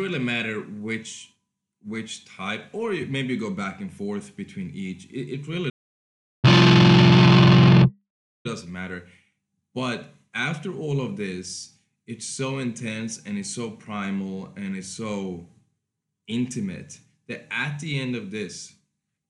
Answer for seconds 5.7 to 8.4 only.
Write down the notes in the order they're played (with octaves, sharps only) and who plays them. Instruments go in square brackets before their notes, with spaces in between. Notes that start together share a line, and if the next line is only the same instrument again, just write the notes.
[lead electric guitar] C2 F3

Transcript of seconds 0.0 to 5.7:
really matter which which type, or maybe you go back and forth between each. It, it really